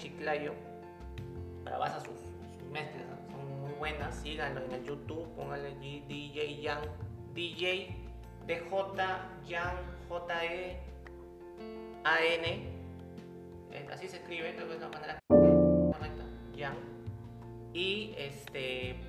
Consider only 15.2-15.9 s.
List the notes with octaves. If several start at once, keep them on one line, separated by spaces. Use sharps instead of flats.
E2 D3 F3 D5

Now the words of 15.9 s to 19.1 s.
correcta. Jan. Y este,